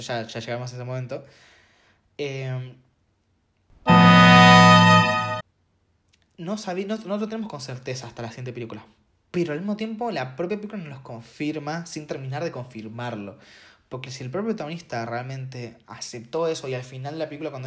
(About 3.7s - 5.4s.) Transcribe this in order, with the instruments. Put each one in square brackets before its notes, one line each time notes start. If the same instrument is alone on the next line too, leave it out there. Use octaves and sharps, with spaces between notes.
[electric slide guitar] A2 F3 G#5 [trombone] B3 [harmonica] D#5 A5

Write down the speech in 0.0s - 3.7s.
ya, ya llegamos a ese momento, eh,